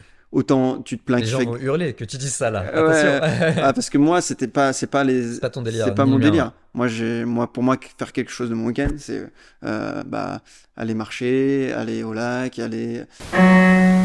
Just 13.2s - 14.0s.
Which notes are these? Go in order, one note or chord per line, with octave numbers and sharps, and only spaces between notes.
F#3